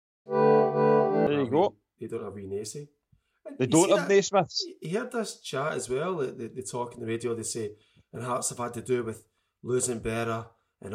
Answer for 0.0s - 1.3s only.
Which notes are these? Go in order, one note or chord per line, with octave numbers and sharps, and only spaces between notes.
D3 A3 G4 B4
D3 A3 G4 B4
E3 A3 D4 G4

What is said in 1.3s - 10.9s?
There you have go. wee- they don't have Nacy. They you don't have Naismiths. You heard this chat as well. They, they, talk on the radio. They say, and Hearts have had to do with losing Berra and